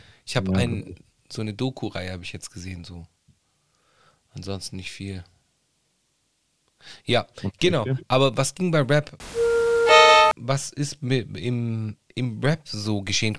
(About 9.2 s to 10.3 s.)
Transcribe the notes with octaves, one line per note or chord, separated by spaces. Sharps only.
A#4
A4 D#5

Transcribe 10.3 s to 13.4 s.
Was ist mit, im, im Rap so geschehen?